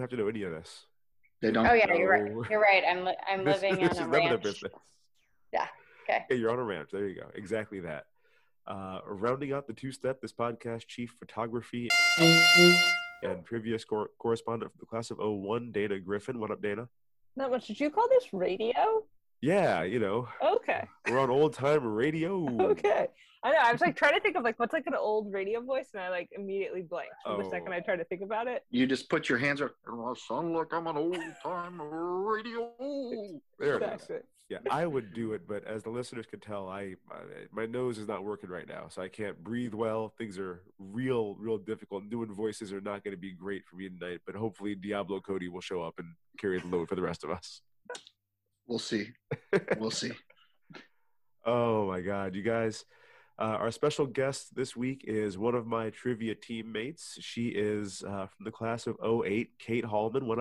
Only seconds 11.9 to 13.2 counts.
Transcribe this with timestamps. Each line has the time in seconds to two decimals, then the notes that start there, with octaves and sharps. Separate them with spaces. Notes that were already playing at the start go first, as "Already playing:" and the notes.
Already playing: F5
12.19 E3 F5
12.57 F3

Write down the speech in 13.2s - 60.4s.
and previous cor- correspondent for the class of 01, Dana Griffin. What up, Dana? Not much. Did you call this radio? Yeah, you know, Okay. we're on old time radio. Okay. I know. I was like trying to think of like what's like an old radio voice, and I like immediately blanked Oh. the second I tried to think about it. You just put your hands up. I sound like I'm an old time radio. There it is. Exactly. Yeah, I would do it, but as the listeners could tell, I, I my nose is not working right now, so I can't breathe well. Things are real, real difficult. Doing voices are not going to be great for me tonight, but hopefully Diablo Cody will show up and carry the load for the rest of us. We'll see. We'll see. Oh my God, you guys. Uh, our special guest this week is one of my trivia teammates. She is uh, from the class of 08, Kate Hallman. What